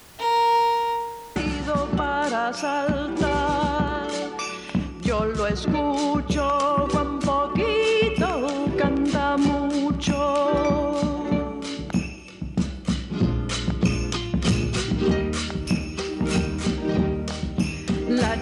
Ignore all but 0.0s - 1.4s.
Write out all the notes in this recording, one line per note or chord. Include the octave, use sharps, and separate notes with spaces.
A#4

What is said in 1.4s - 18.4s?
ido para saltar. Yo lo escucho, cuán poquito canta mucho. La